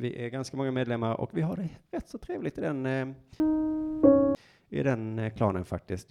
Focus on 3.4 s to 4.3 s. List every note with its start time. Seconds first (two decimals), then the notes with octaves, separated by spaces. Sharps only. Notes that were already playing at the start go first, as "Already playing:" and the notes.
Already playing: D#4
4.03 C#4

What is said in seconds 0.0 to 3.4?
Vi är ganska många medlemmar och vi har det rätt så trevligt i den, eh,